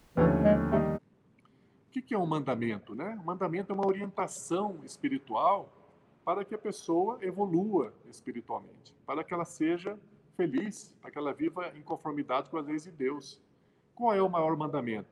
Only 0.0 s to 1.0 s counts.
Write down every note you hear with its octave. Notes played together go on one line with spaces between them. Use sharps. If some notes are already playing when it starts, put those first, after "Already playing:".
D#2 D3 E3 F3 A3 C#4
G#3
D#3 G3 A3 A#3 D#4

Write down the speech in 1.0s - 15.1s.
O que é um mandamento? Né? Um mandamento é uma orientação espiritual para que a pessoa evolua espiritualmente, para que ela seja feliz, para que ela viva em conformidade com as leis de Deus. Qual é o maior mandamento?